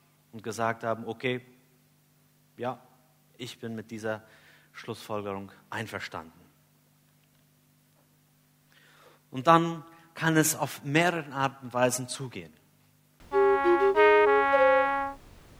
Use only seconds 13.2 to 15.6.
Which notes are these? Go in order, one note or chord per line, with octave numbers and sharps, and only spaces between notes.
C#4 G4
F4
G4
D#4 G#4
C#4
C#5
C5